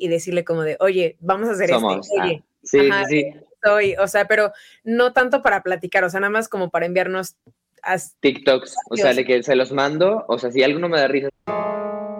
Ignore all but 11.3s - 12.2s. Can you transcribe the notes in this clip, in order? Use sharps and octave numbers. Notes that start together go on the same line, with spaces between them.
G#3 A3 C#5 D5